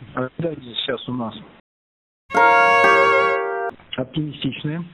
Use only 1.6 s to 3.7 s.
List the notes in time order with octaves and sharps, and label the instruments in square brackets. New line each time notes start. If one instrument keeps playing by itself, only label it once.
[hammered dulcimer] A#4 F5 [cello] C#5
[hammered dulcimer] G4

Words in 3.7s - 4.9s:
оптимистичные.